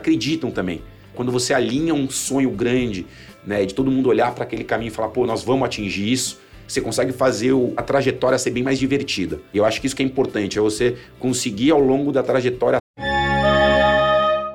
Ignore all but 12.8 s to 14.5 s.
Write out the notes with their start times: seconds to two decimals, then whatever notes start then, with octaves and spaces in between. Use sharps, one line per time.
13.00 C#2 C#4 A6
13.44 D#5